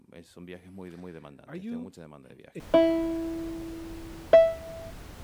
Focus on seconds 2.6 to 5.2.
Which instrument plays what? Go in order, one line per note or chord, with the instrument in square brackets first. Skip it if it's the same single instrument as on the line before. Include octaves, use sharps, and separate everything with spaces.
[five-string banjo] E4
E5